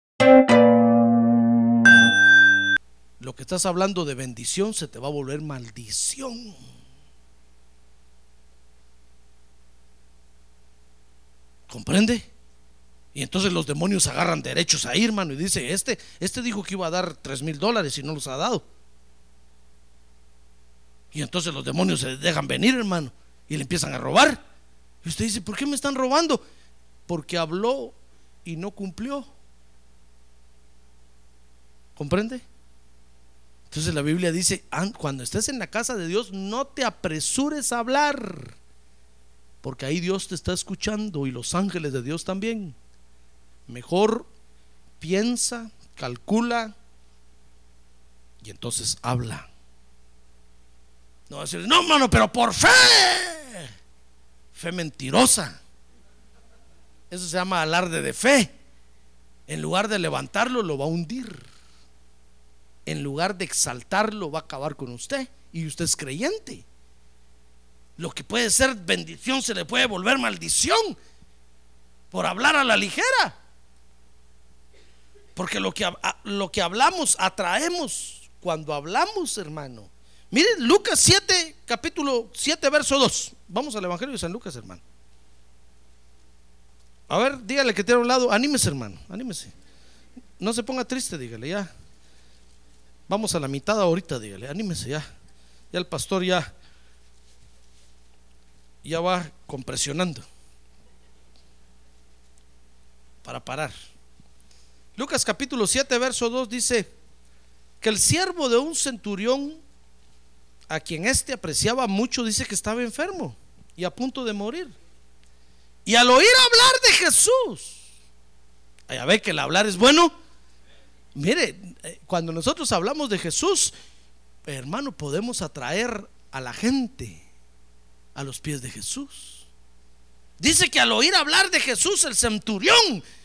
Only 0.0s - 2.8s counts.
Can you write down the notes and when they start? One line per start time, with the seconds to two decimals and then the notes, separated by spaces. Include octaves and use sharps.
0.20 C4 D4
0.49 A#2 B4 D5
1.85 G2 G6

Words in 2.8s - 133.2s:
lo que estás hablando de bendición se te va a volver maldición. ¿Comprende? Y entonces los demonios agarran derechos ahí, hermano, y dice, este, este dijo que iba a dar tres mil dólares y no los ha dado. Y entonces los demonios se dejan venir, hermano, y le empiezan a robar. Y usted dice, ¿por qué me están robando? Porque habló y no cumplió. ¿Comprende? Entonces la Biblia dice, cuando estés en la casa de Dios, no te apresures a hablar, porque ahí Dios te está escuchando y los ángeles de Dios también. Mejor piensa, calcula y entonces habla. No va a decir, no, hermano, pero por fe. Fe mentirosa. Eso se llama alarde de fe. En lugar de levantarlo, lo va a hundir. En lugar de exaltarlo, va a acabar con usted. Y usted es creyente. Lo que puede ser bendición se le puede volver maldición por hablar a la ligera. Porque lo que, lo que hablamos atraemos cuando hablamos, hermano. Miren, Lucas 7, capítulo 7, verso 2. Vamos al Evangelio de San Lucas, hermano. A ver, dígale que tiene a un lado. Anímese, hermano, anímese. No se ponga triste, dígale, ya. Vamos a la mitad ahorita, dígale, anímese ya. Ya el pastor ya, ya va compresionando para parar. Lucas capítulo 7, verso 2 dice que el siervo de un centurión, a quien éste apreciaba mucho, dice que estaba enfermo y a punto de morir. Y al oír hablar de Jesús, ya ve que el hablar es bueno. Mire, eh, cuando nosotros hablamos de Jesús, hermano, podemos atraer a la gente a los pies de Jesús. Dice que al oír hablar de Jesús, el centurión